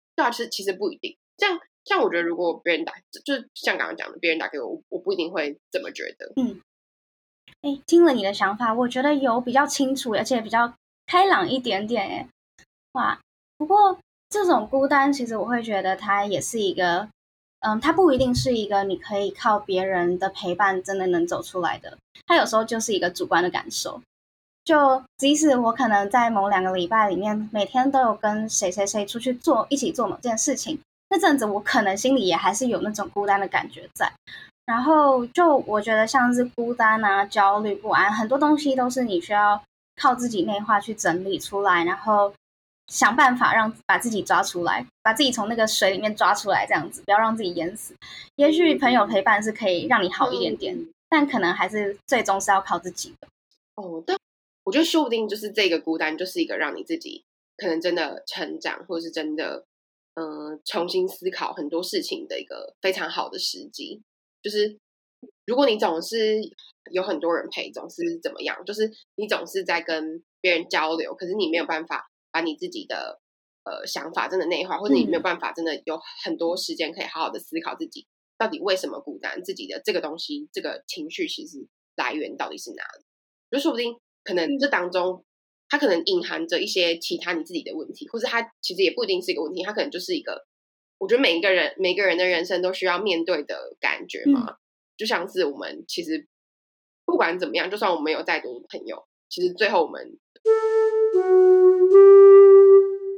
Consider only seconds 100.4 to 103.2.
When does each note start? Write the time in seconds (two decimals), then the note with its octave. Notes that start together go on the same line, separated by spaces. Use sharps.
100.46 A4
101.13 F#4
101.91 G4